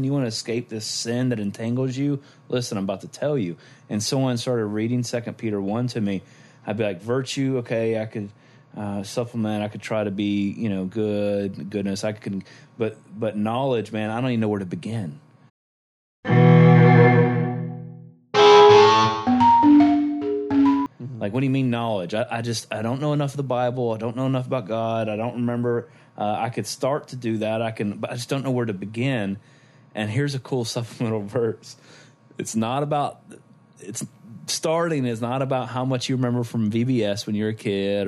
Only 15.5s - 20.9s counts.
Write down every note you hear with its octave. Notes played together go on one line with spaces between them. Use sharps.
B2 E3
C4 E4 G#4
A2
B3
A#5
D4
F5
G#4
C#4
B5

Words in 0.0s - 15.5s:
You want to escape this sin that entangles you? Listen, I'm about to tell you. And someone started reading Second Peter one to me. I'd be like, virtue, okay, I could uh, supplement. I could try to be, you know, good, goodness. I could, but but knowledge, man, I don't even know where to begin.